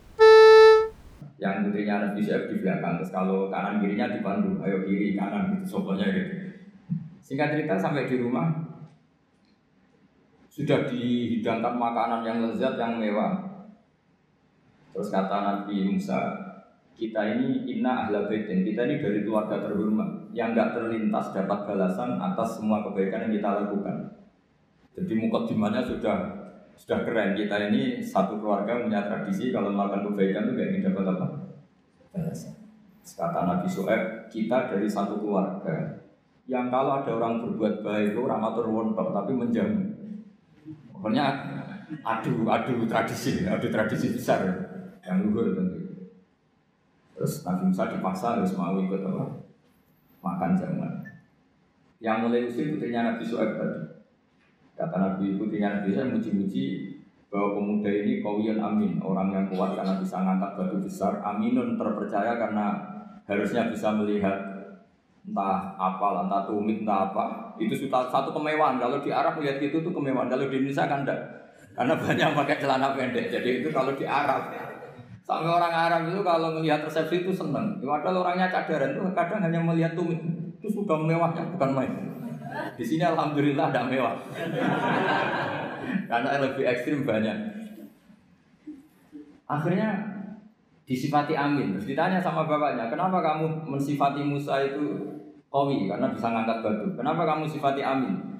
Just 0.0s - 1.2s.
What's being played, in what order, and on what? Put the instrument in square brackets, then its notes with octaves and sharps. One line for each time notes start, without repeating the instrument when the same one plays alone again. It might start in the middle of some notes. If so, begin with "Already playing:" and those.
[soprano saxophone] A4